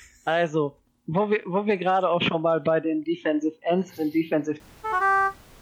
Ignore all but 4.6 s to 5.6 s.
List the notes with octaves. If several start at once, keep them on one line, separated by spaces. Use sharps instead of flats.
A4
F#4
G4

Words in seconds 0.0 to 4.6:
Also, wo wir, wo wir gerade auch schon mal bei den Defensive Ends, den Defensive